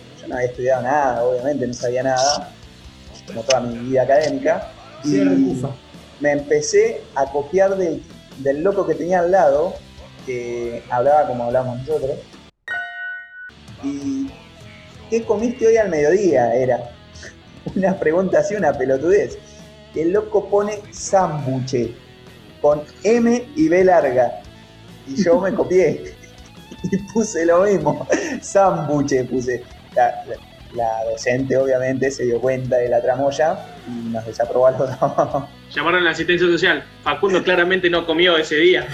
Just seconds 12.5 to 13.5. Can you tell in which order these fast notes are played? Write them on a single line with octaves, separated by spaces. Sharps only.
A#6 F#6 F5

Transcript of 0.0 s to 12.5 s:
Yo no había estudiado nada, obviamente, no sabía nada, como toda mi vida académica. Sí, y me empecé a copiar del, del loco que tenía al lado, que hablaba como hablamos nosotros.